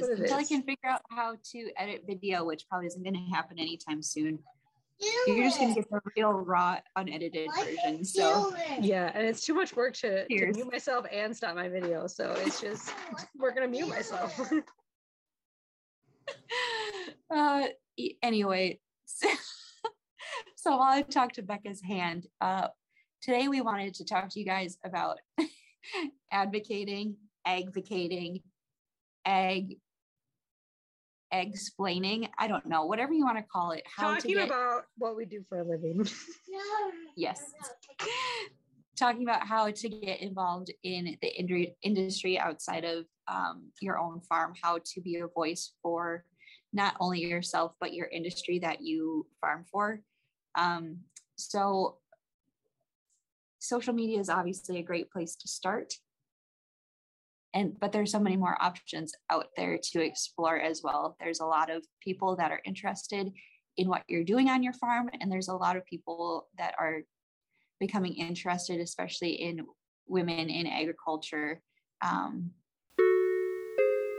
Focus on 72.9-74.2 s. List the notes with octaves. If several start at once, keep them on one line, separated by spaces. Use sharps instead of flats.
F#4 A4
G#4 C5